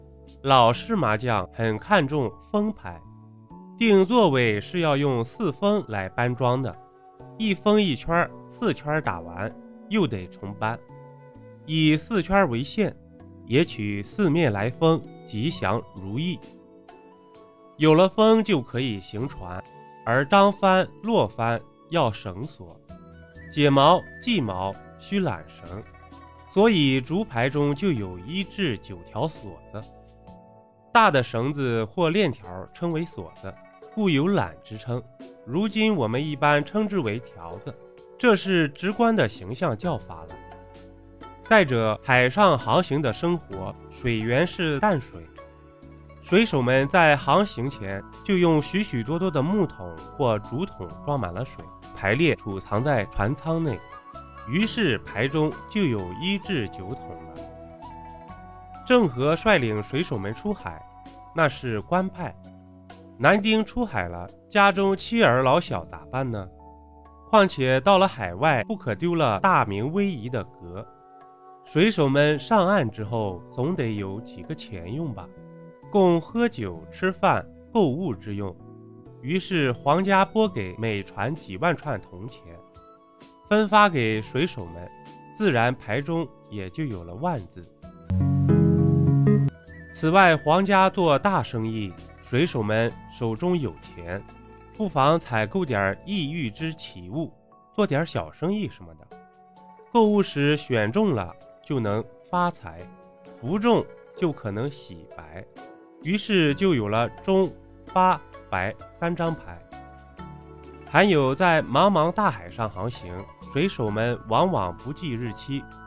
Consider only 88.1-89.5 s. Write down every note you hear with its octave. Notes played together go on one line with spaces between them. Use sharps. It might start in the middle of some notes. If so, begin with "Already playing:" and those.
Already playing: F#2
C#3
F#2 E3 G#3
C#3
C#3
G#3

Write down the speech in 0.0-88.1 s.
老式麻将很看重风牌，定座位是要用四风来搬庄的，一风一圈，四圈打完又得重搬，以四圈为限，也取四面来风，吉祥如意。有了风就可以行船，而当帆落帆要绳索，解锚系锚需缆绳，所以竹排中就有一至九条锁子。大的绳子或链条称为锁子，故有缆之称。如今我们一般称之为条子，这是直观的形象叫法了。再者，海上航行的生活，水源是淡水，水手们在航行前就用许许多多的木桶或竹筒装满了水，排列储藏在船舱内，于是排中就有一至九桶了。郑和率领水手们出海，那是官派。男丁出海了，家中妻儿老小咋办呢？况且到了海外，不可丢了大明威仪的格。水手们上岸之后，总得有几个钱用吧，供喝酒、吃饭、购物之用。于是皇家拨给每船几万串铜钱，分发给水手们，自然牌中也就有了万字。